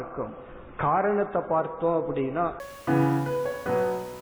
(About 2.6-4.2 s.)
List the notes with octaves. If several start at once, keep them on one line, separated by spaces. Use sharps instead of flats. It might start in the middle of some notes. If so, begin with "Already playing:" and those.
Already playing: C#5
C#3 E3 B3
B4
C#5
B2 F#3 B3 B4